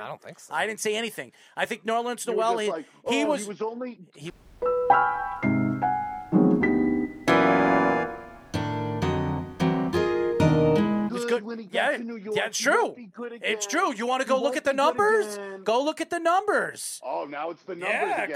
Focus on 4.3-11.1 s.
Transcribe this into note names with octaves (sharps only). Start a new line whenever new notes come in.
B4 E6
G5 G#5 B5 C#6 E6 F6
G#2 C3 C7
F#5 G#5
D#3 F3 F#3 G#3 B3 C4
D2 B3 D#4 G4 B6
F#2 A#2 E3 B3 D5 F5 G#5
A2 D#3 D4
F2 D3 F#3 D#5
D3 E3 F#3 G3 C4
F4 G#4 A#4 D#5
D#2 B2 D#3 D4 A#4 D#5
G#3 E4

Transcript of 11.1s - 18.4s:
was good good when he got yeah, to New York. Yeah, it's He won't true. It's true. You want to go look at the numbers? Go look at the numbers. Oh, now it's the numbers Yeah, again.